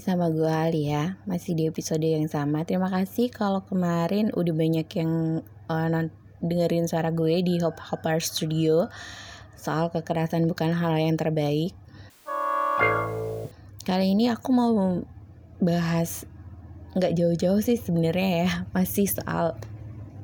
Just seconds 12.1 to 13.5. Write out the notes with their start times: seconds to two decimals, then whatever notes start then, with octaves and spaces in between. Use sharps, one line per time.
12.29 D4 E4 C#5
12.78 A1 F5 G#5